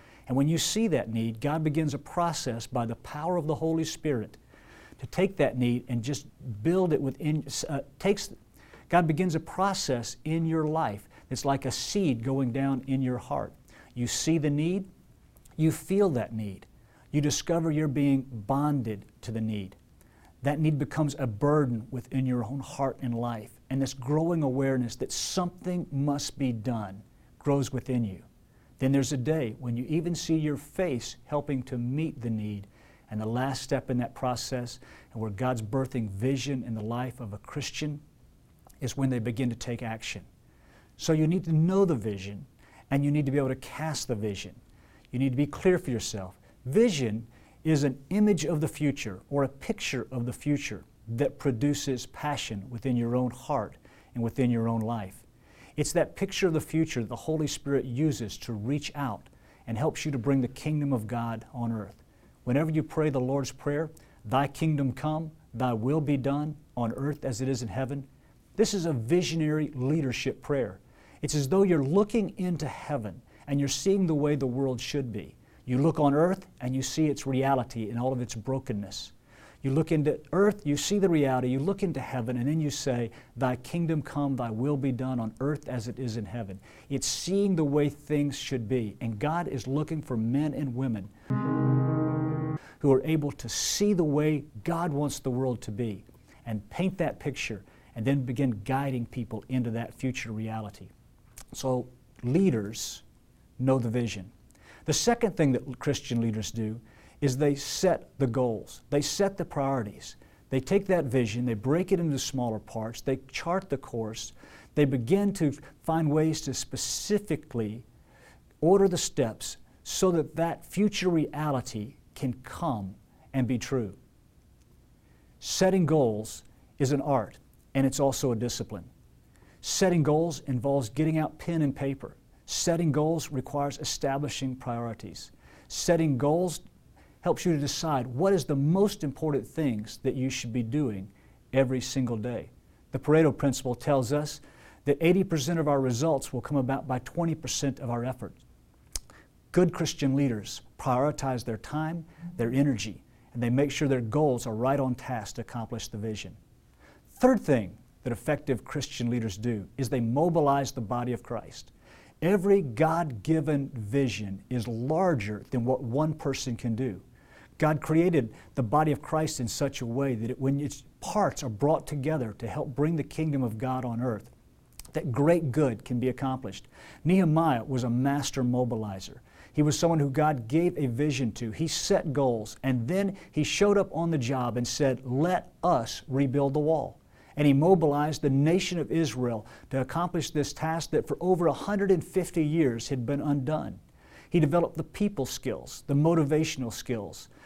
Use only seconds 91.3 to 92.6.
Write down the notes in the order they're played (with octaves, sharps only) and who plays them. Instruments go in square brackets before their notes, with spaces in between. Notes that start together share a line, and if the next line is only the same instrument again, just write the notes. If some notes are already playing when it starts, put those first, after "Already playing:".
Already playing: [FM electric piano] C3 [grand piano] G#3
[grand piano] D#3
D#4
D#3
D#3
D#3